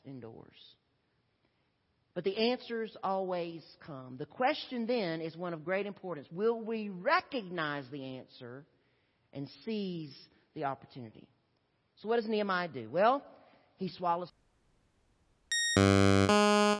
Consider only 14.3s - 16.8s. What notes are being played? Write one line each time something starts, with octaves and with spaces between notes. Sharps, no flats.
A#6
G2
G#3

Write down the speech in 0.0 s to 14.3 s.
in doors. But the answers always come. The question then is one of great importance. Will we recognize the answer and seize the opportunity? So what does Nehemiah do? Well, he swallows